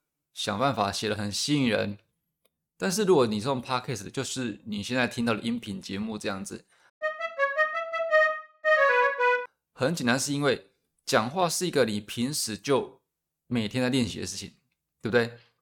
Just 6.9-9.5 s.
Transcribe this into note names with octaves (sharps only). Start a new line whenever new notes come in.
D#5
E5
C#5
D#5
E5
E5
D#5
D#5
C#5
B4
C#5
B4